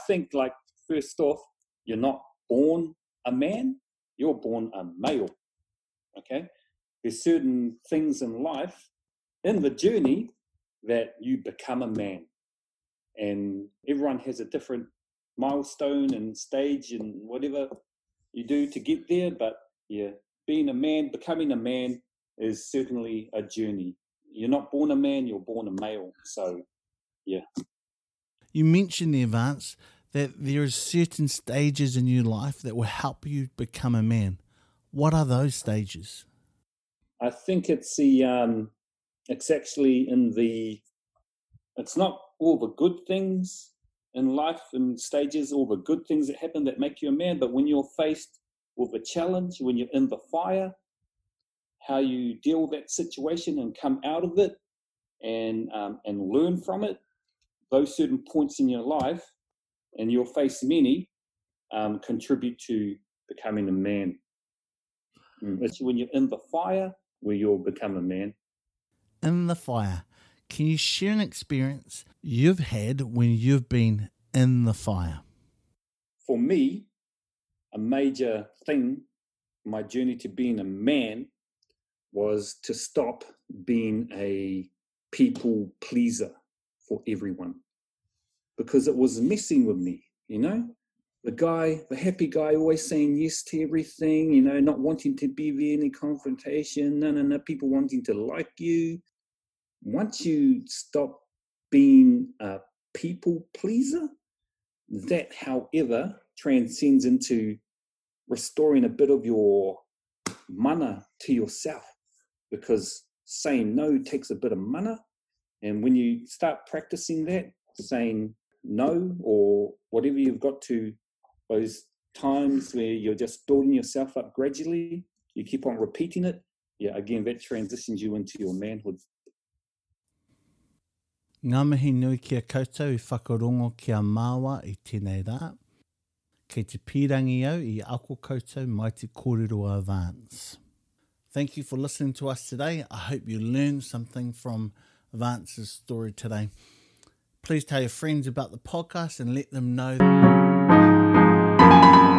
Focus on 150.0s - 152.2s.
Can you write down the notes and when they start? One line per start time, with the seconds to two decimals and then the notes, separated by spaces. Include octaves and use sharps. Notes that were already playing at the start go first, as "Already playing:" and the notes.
Already playing: C#3 F#3 C#4
150.22 C#3 F#3 C#4
150.69 G#2 F3 G#3 D#4
151.14 G#2 F3 G#3 D#4
151.59 F#2 F3 A#3 B5
151.71 G#5
151.83 B5
151.93 B5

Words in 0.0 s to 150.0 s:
think, like, first off, you're not born a man, you're born a male. Okay. There's certain things in life, in the journey, that you become a man. And everyone has a different milestone and stage and whatever you do to get there. But yeah, being a man, becoming a man is certainly a journey. You're not born a man, you're born a male. So, yeah. You mentioned the advance that there are certain stages in your life that will help you become a man. What are those stages? I think it's the um, it's actually in the it's not all the good things in life and stages, all the good things that happen that make you a man, but when you're faced with a challenge, when you're in the fire, how you deal with that situation and come out of it and um, and learn from it. Those certain points in your life, and you'll face many, um, contribute to becoming a man. Mm. It's when you're in the fire where you'll become a man. In the fire, can you share an experience you've had when you've been in the fire? For me, a major thing, my journey to being a man, was to stop being a people pleaser for everyone because it was messing with me, you know? The guy, the happy guy, always saying yes to everything, you know, not wanting to be there any confrontation, no, no, no, people wanting to like you. Once you stop being a people pleaser, that, however, transcends into restoring a bit of your mana to yourself because saying no takes a bit of mana. And when you start practicing that, saying no or whatever you've got to, those times where you're just building yourself up gradually, you keep on repeating it. Yeah, again, that transitions you into your manhood. Ngā mihi nui kia koutou i whakarongo kia māua i tēnei rā. Kei te pīrangi au i ako koutou mai te kōrero advance. Thank you for listening to us today. I hope you learned something from Avance's story today. Please tell your friends about the podcast and let them know